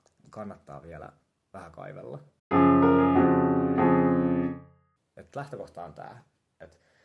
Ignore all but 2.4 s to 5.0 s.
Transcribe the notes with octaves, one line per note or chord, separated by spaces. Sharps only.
F#2 C#3 F3 G#4
A#4
G#4
F2 C#3 F3 F#4
F2 C#3 F3 G#4